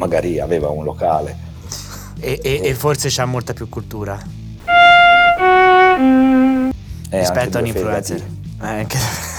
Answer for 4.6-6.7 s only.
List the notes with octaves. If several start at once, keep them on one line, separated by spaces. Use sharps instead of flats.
F5
F#4
C4